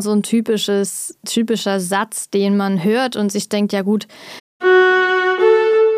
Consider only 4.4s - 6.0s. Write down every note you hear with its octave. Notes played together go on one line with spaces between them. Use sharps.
F#4
A4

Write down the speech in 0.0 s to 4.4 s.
so ein typisches, typischer Satz, den man hört und sich denkt, ja gut,